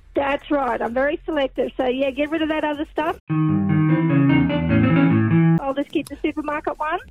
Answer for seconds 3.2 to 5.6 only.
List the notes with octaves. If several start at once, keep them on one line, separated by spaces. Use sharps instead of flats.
D#3
G2
D#3
E3 C4
C#3 C#4
E2 D#4
E2 D4
A2 C#4
C4
E3
C#4
A2
E3